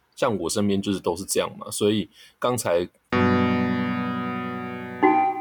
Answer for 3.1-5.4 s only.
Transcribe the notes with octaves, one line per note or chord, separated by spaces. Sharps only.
G2 B2 F#3
D#4 F#4 G5